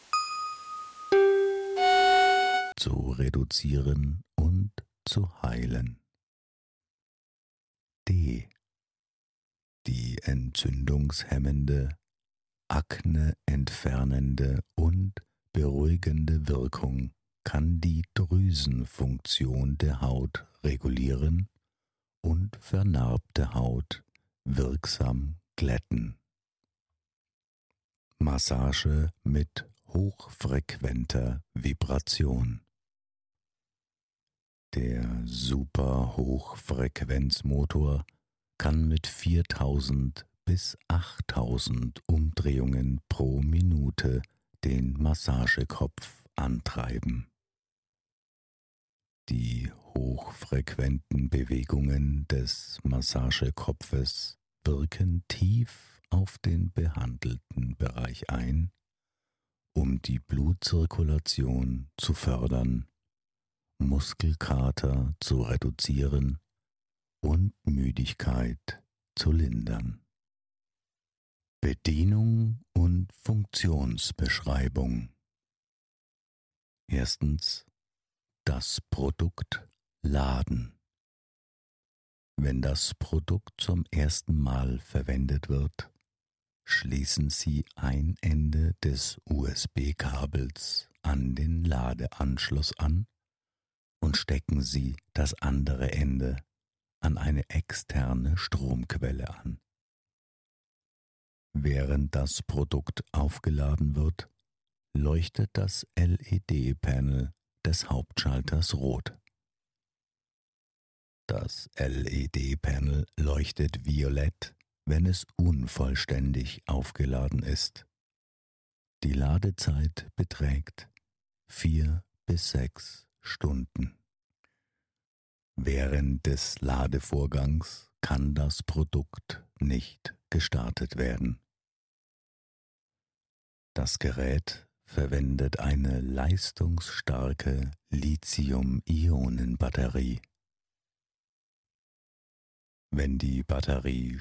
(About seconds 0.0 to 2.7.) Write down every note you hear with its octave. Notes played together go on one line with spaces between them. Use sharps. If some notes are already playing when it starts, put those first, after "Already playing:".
D#6
G4
F#5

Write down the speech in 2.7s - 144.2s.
zu reduzieren und zu heilen. D. Die entzündungshemmende Akne entfernende und beruhigende Wirkung kann die Drüsenfunktion der Haut regulieren und vernarbte Haut wirksam glätten. Massage mit hochfrequenter Vibration. Der Superhochfrequenzmotor kann mit 4000 bis 8000 Umdrehungen pro Minute den Massagekopf antreiben. Die hochfrequenten Bewegungen des Massagekopfes wirken tief auf den behandelten Bereich ein, um die Blutzirkulation zu fördern, Muskelkater zu reduzieren und Müdigkeit zu lindern. Bedienung und Funktionsbeschreibung Erstens das Produkt laden. Wenn das Produkt zum ersten Mal verwendet wird, schließen Sie ein Ende des USB-Kabels an den Ladeanschluss an und stecken Sie das andere Ende an eine externe Stromquelle an. Während das Produkt aufgeladen wird, leuchtet das LED-Panel des Hauptschalters rot. Das LED-Panel leuchtet violett, wenn es unvollständig aufgeladen ist. Die Ladezeit beträgt vier bis sechs Stunden. Während des Ladevorgangs kann das Produkt nicht gestartet werden. Das Gerät verwendet eine leistungsstarke Lithium-Ionen-Batterie. Wenn die Batterie